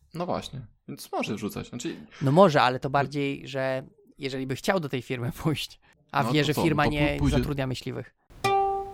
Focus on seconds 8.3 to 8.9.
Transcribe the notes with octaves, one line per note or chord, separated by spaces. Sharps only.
G4